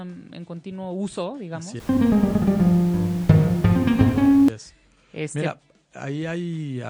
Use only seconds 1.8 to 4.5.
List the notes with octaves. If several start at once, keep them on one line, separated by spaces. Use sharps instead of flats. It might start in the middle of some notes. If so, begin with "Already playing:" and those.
G2 C4
A#3
G#3
G2 G3
G#3
F3
G3
G2 F3
G2
G#2 D#3
F3
G#2 F3
C4
A#3
G#2 C4
C#4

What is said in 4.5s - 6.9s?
es. Este, Mira, ahí hay,